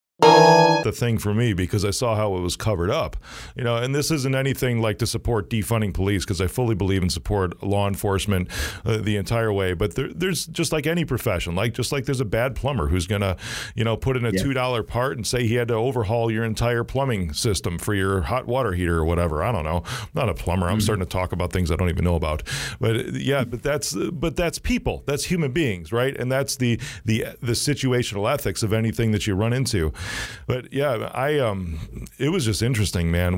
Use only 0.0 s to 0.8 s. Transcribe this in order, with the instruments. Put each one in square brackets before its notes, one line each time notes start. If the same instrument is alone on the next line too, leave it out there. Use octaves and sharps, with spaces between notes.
[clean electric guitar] D#3 D4 [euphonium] E3 [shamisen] A#4 [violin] G#5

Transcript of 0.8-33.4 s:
the thing for me because I saw how it was covered up, you know, and this isn't anything like to support defunding police because I fully believe in support law enforcement uh, the entire way. But there, there's just like any profession, like just like there's a bad plumber who's gonna, you know, put in a yeah. two dollar part and say he had to overhaul your entire plumbing system for your hot water heater or whatever. I don't know. I'm not a plumber. I'm mm-hmm. starting to talk about things I don't even know about. But yeah, but that's but that's people. That's human beings, right? And that's the the the situational ethics of anything that you run into. But yeah, I um, it was just interesting, man.